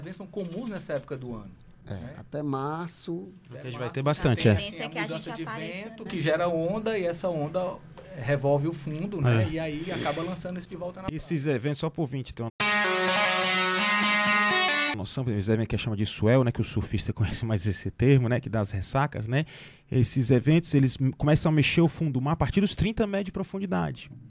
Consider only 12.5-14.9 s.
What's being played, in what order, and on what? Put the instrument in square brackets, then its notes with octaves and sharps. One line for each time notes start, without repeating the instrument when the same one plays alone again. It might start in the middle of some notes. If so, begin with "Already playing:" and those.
[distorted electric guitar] G#3
F#3
F#3
G#3
F#3
F#3
G#3
G#3
G#3
F#4
D4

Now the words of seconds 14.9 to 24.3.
noção, esses eventos que chama de swell, né? Que o surfista conhece mais esse termo, né? Que dá as ressacas, né? Esses eventos, eles começam a mexer o fundo do mar a partir dos 30 metros de profundidade,